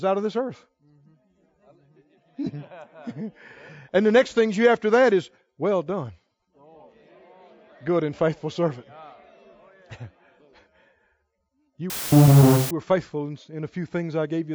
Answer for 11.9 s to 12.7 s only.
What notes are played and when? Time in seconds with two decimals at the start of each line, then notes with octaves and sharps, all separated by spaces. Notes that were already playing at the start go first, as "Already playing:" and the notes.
12.12 D3
12.27 C#3
12.42 C3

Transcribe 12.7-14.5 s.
were faithful in, in, a few things I gave you